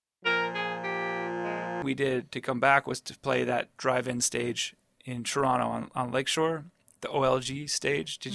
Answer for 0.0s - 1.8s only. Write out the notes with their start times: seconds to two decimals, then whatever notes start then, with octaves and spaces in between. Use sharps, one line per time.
0.24 A#2 F3 A#4
0.54 G#4
0.83 G4
1.43 G#3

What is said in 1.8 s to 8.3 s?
we did to come back was to play that drive-in stage in Toronto on, on Lakeshore, the OLG stage. Did